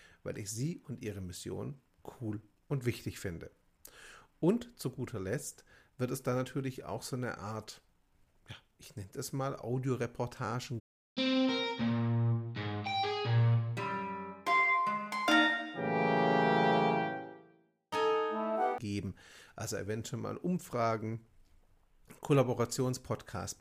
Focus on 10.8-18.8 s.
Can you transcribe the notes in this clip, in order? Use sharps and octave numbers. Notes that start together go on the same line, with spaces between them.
C4
A#4
A#2
G#2
G5
G#4
A#2
F#2 G3
G4 F5 C6
G#3
C6
A#3 D#4 D5 F5 A#5
A2 C#3 E3 F#3 A#3 G4
D#4 A4 G#5
A3 E4
B3 G4 F#5